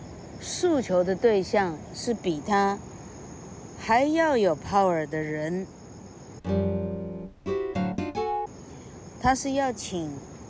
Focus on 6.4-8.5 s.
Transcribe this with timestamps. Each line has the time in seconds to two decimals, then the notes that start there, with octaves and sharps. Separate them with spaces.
6.44 F#2 F3 G3
7.46 E4 F#4 G4 C5
7.75 A2 D3 F#3 F#4 C5 F5
7.98 D4 D#4 F4 F#4
8.15 F#4 A4 F#5 G#5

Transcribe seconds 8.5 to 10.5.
他是要请